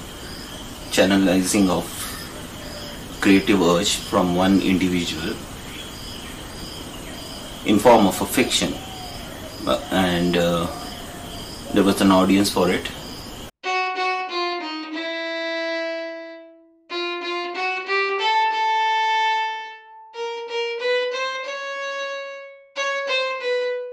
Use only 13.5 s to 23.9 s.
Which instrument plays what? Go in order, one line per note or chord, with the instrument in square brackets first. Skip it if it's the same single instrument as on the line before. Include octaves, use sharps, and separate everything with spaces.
[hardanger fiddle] F#4
F#4
F4
D#4
E4
F4
F4
F#4
G4
A4
A4
A#4
A#4
B4
C5
C#5
C#5
C5
B4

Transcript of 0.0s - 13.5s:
channelizing of creative urge from one individual in form of a fiction. Uh, and uh, there was an audience for it.